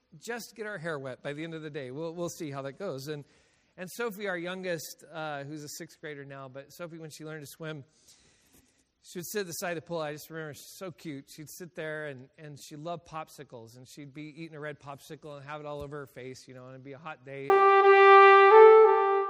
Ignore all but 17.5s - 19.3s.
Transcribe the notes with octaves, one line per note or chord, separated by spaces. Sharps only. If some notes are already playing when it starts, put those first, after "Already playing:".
Already playing: G4
G4
A4
G4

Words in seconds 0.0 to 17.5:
just get our hair wet by the end of the day. We'll, we'll see how that goes. And, and Sophie, our youngest, uh, who's a sixth grader now, but Sophie, when she learned to swim, she would sit at the side of the pool. I just remember she's so cute. She'd sit there and, and she loved popsicles. And she'd be eating a red popsicle and have it all over her face, you know, and it'd be a hot day.